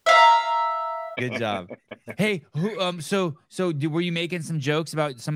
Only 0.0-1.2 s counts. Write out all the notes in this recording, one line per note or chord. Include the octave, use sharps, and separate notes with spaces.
E5 F5 A#5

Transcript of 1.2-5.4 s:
good job. Hey, who? Um, so, so, did, were you making some jokes about some